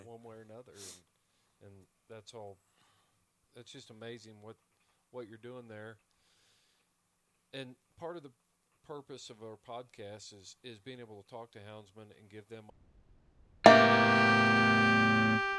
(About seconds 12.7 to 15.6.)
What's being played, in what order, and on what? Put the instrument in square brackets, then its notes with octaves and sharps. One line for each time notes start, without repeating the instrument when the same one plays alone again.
[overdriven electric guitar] A2 B3 [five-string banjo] A#3 [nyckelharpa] G4 [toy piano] E5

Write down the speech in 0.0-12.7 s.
one way or another, and and that's all. That's just amazing what what you're doing there. And part of the purpose of our podcast is is being able to talk to houndsmen and give them